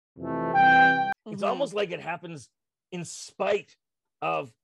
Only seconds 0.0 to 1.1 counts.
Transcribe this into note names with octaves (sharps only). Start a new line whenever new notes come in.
F2 C3 E3 A3
C3 E3 G3 G5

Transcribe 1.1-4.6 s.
It's Mhm. almost like it happens in spite of